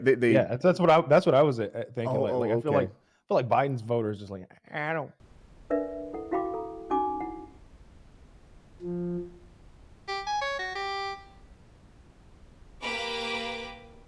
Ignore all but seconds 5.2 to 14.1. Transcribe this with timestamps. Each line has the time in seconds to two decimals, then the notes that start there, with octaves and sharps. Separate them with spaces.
5.70 D4 A#4 B4 D5 E5
6.13 E4 A4 F#5
6.31 E4 F#4 F5 G5 B5 D6
6.54 A4 A#5
6.90 C#4 D#4 F#4 G#5 D6
7.21 E4 F#5
8.82 F3
10.08 G4
10.27 G#5
10.41 C#5
10.59 F#4
10.75 G4
12.81 A#3 G4 B4 D6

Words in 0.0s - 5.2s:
They, they yeah, that's, that's what I that's what I was uh, thinking. Oh, like, oh, like, I feel okay. like feel like Biden's voters just like I don't.